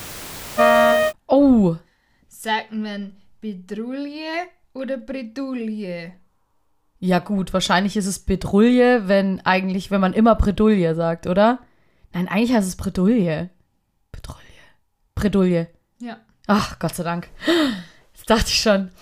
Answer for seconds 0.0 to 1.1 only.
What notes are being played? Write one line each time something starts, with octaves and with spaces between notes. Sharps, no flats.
A#3 D#5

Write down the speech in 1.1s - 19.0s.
Oh, Sagt man Bedrulle oder Bredouille? ja gut, wahrscheinlich ist es Bedrulle, wenn eigentlich, wenn man immer Bredouille sagt, oder? Nein, eigentlich heißt es Bredouille. Bredouille. Bredouille. Ja. Ach, Gott sei Dank. Das dachte ich schon.